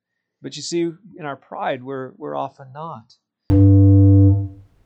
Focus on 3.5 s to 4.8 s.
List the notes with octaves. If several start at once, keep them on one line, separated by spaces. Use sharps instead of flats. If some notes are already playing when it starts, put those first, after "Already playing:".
Already playing: G2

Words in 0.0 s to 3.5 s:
But you see, in our pride, we're, we're often not.